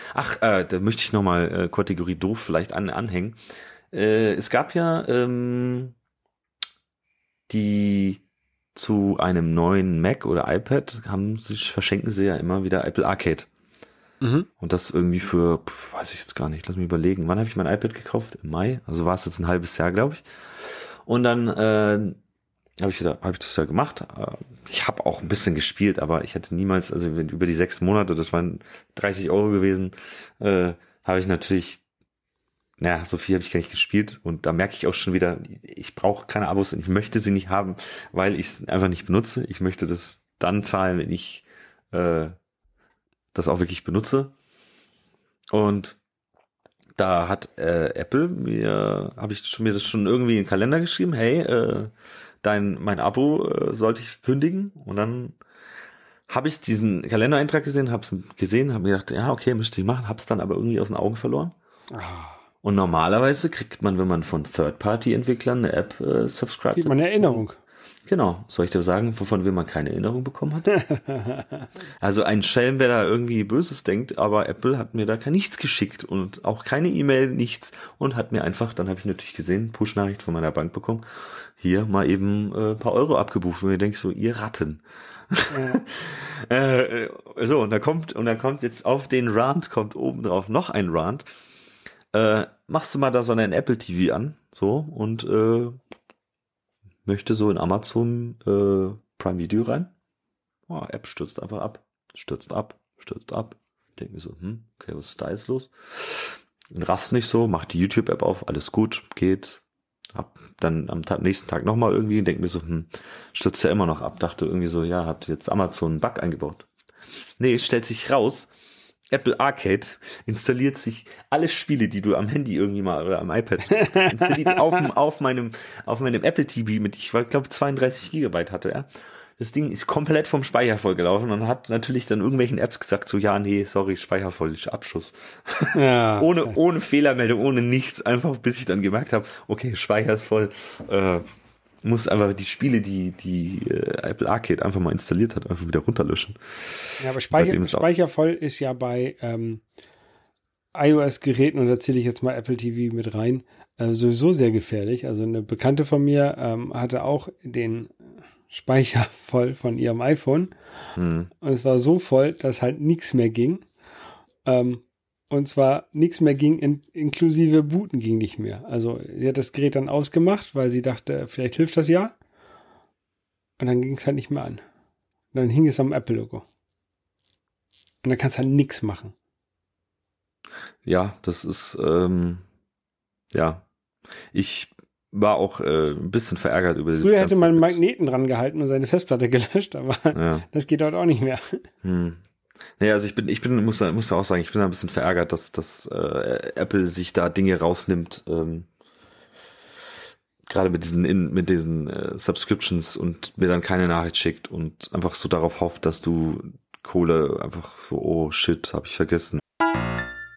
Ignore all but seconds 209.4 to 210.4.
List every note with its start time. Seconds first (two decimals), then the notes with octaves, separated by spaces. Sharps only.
209.60 E4 G#5 B5 F6
209.74 A#1
209.98 A6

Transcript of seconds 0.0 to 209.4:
Ach, äh, da möchte ich nochmal äh, Kategorie doof vielleicht an, anhängen. Äh, es gab ja ähm, die zu einem neuen Mac oder iPad haben sich verschenken sie ja immer wieder Apple Arcade. Mhm. Und das irgendwie für, weiß ich jetzt gar nicht, lass mich überlegen. Wann habe ich mein iPad gekauft? Im Mai. Also war es jetzt ein halbes Jahr, glaube ich. Und dann äh, habe ich, hab ich das ja gemacht. Äh, ich habe auch ein bisschen gespielt, aber ich hätte niemals, also über die sechs Monate, das waren 30 Euro gewesen, äh, habe ich natürlich, naja, so viel habe ich gar nicht gespielt. Und da merke ich auch schon wieder, ich brauche keine Abos und ich möchte sie nicht haben, weil ich es einfach nicht benutze. Ich möchte das dann zahlen, wenn ich äh, das auch wirklich benutze. Und da hat äh, Apple mir, habe ich mir das schon irgendwie in den Kalender geschrieben, hey, äh, dein mein Abo äh, sollte ich kündigen. Und dann habe ich diesen Kalendereintrag gesehen, habe es gesehen, habe mir gedacht, ja, okay, müsste ich machen, habe es dann aber irgendwie aus den Augen verloren. Ah. Und normalerweise kriegt man, wenn man von Third-Party-Entwicklern eine App äh, subscribt, kriegt man eine Erinnerung. Genau. Soll ich dir sagen, wovon will man keine Erinnerung bekommen hat? also ein Schelm, wer da irgendwie Böses denkt, aber Apple hat mir da kein nichts geschickt und auch keine E-Mail, nichts und hat mir einfach, dann habe ich natürlich gesehen, Push-Nachricht von meiner Bank bekommen, hier mal eben äh, paar Euro abgebucht und mir denkst so, ihr Ratten. Ja. äh, so, und da kommt, und da kommt jetzt auf den Rand, kommt oben drauf noch ein Rand. Äh, machst du mal da so einen Apple TV an, so, und äh, möchte so in Amazon äh, Prime Video rein. Oh, App stürzt einfach ab. Stürzt ab, stürzt ab. Denke mir so, hm, okay, was ist da jetzt los? Und raff's nicht so, mach die YouTube-App auf, alles gut, geht. Hab dann am Tag, nächsten Tag nochmal irgendwie, denke mir so, hm, stürzt ja immer noch ab. Dachte irgendwie so, ja, hat jetzt Amazon einen Bug eingebaut. Nee, stellt sich raus, Apple Arcade installiert sich alle Spiele, die du am Handy irgendwie mal oder am iPad installiert auf, auf meinem auf meinem Apple TV mit ich glaube 32 Gigabyte hatte er. Ja. Das Ding ist komplett vom Speicher vollgelaufen und hat natürlich dann irgendwelchen Apps gesagt so ja nee sorry Speicher voll Abschuss ja, ohne ohne Fehlermeldung ohne nichts einfach bis ich dann gemerkt habe okay Speicher ist voll äh, muss einfach die Spiele, die die äh, Apple Arcade einfach mal installiert hat, einfach wieder runterlöschen. Ja, aber Speicher, Speichervoll ist ja bei ähm, iOS-Geräten, und da zähle ich jetzt mal Apple TV mit rein, äh, sowieso sehr gefährlich. Also eine Bekannte von mir ähm, hatte auch den Speicher voll von ihrem iPhone. Hm. Und es war so voll, dass halt nichts mehr ging. Ähm, und zwar nichts mehr ging, in, inklusive Booten ging nicht mehr. Also sie hat das Gerät dann ausgemacht, weil sie dachte, vielleicht hilft das ja. Und dann ging es halt nicht mehr an. Und dann hing es am Apple-Logo. Und dann kannst du halt nichts machen. Ja, das ist, ähm, ja. Ich war auch äh, ein bisschen verärgert über. Früher hätte man einen Magneten dran gehalten und seine Festplatte gelöscht, aber ja. das geht dort auch nicht mehr. Hm. Naja, also ich bin, ich bin, muss, muss auch sagen, ich bin ein bisschen verärgert, dass, dass äh, Apple sich da Dinge rausnimmt, ähm, gerade mit diesen, in, mit diesen äh, Subscriptions und mir dann keine Nachricht schickt und einfach so darauf hofft, dass du Kohle einfach so, oh shit, habe ich vergessen.